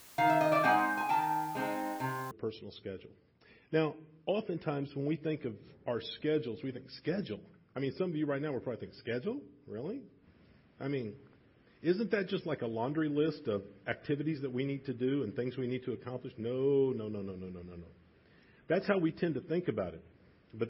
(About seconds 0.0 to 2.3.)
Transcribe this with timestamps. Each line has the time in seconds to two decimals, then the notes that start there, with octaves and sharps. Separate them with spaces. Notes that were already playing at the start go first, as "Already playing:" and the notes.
0.18 D#3 F5
0.30 E5
0.41 D#5
0.52 D5 E5
0.64 G#3 C4 D#4 F#5 G#5
0.97 G#5
1.09 D#3 G5 A5
1.55 G#3 C4 D#4
2.00 C3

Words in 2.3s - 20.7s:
personal schedule. Now, oftentimes when we think of our schedules, we think schedule. I mean, some of you right now will probably think schedule? Really? I mean, isn't that just like a laundry list of activities that we need to do and things we need to accomplish? No, no, no, no, no, no, no, no. That's how we tend to think about it, but